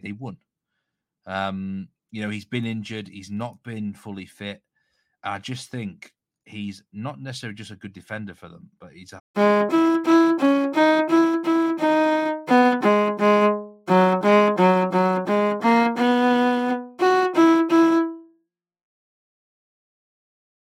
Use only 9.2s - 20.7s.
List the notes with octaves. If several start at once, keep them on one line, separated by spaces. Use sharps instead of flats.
G#3
E4
E4
C#4
D#4
E4
E4
D#4
B3
G#3
G#3
F#3
G#3
F#3
F#3
G#3
A#3
B3
F#4
E4
E4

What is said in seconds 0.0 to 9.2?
they won. Um, you know, he's been injured, he's not been fully fit. I just think he's not necessarily just a good defender for them, but he's